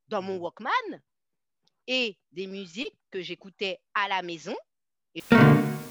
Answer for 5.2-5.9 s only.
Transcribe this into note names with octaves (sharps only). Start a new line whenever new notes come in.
B2 D3 A3 A#3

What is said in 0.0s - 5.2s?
dans mon Walkman, et des musiques que j'écoutais à la maison, et